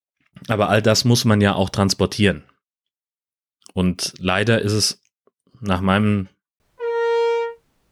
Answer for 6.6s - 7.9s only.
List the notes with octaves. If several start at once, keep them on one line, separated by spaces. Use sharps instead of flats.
A#4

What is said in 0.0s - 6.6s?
Aber all das muss man ja auch transportieren. Und leider ist es nach meinem